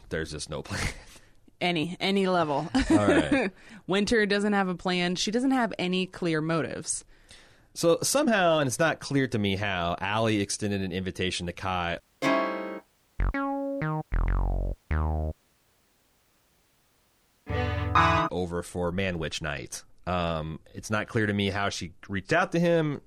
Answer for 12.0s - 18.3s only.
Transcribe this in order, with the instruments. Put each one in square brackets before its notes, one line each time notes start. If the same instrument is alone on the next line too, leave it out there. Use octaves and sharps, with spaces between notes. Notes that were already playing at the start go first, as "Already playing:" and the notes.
[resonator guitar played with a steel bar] G3 A3 C#4 D#4 E4 C5
[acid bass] F#1
C#4
D#3
E1
F#1
D#2
[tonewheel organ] E2 G#2 [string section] D3 B3
[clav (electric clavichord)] D3 E3 [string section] D#4 E4 [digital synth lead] D#6